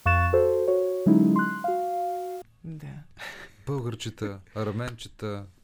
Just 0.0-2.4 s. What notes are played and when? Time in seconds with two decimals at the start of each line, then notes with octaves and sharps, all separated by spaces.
0.06 F2 F5 C#6 F#6 A6 E7
0.33 F#4 A4 C5
0.68 F#4 C#5
1.06 D3 F#3 G#3 C#4 D#4 E4
1.36 C6 F#6
1.64 F#4 F5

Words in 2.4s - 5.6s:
Да. Българчета, арменчета,